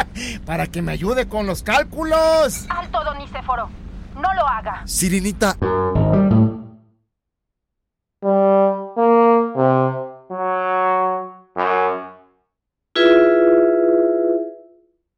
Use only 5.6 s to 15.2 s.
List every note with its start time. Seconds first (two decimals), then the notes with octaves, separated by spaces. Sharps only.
5.62 F#2
5.95 G#1
6.13 G3
6.30 A2
8.24 G3
8.98 A#3
9.57 C3
10.31 F#3
11.56 F#2
12.96 E4 F4 G#4 B4 E5